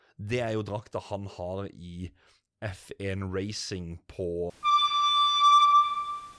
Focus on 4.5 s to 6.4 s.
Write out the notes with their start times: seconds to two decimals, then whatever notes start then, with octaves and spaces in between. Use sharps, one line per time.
4.65 D6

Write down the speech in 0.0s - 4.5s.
Det er jo drakta han har i F1 Racing på,